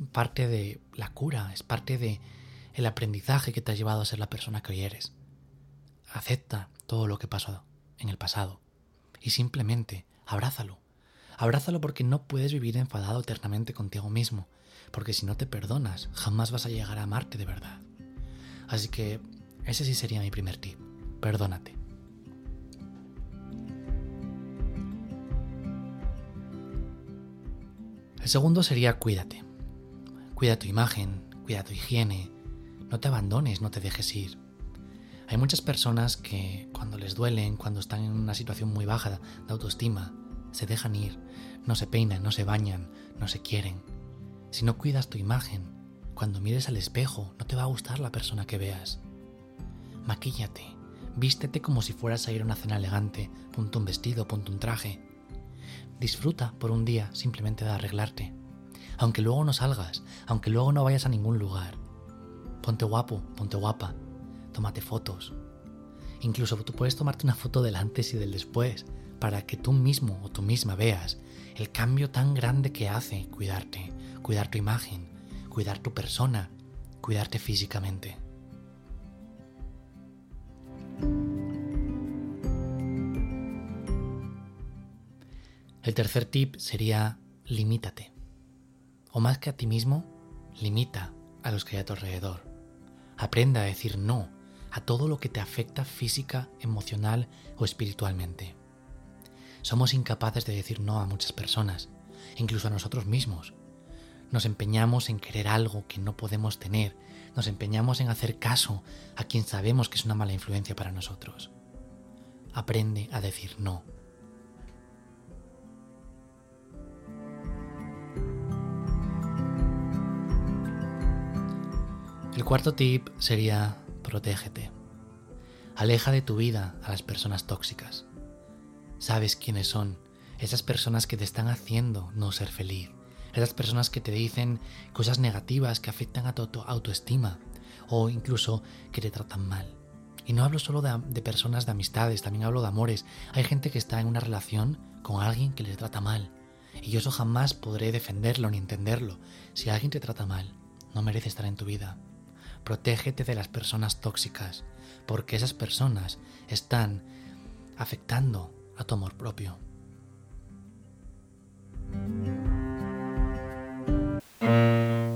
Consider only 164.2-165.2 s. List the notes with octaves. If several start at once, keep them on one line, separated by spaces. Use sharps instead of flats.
A#2